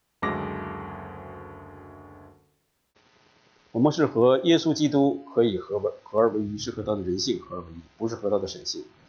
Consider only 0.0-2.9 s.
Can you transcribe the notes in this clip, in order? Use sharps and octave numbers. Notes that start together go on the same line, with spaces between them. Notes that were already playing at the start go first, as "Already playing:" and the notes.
F#1 D2 F#3 G#3 D6 A#6